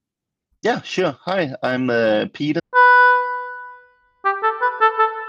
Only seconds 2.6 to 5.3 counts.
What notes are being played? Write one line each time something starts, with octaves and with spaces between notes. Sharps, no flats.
B4
G4
A4
B4
A4
A4